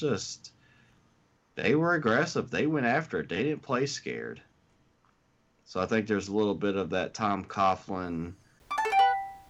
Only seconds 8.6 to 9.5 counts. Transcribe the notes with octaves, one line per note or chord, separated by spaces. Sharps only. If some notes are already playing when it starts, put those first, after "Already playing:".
D6
A5
A4
G5
B4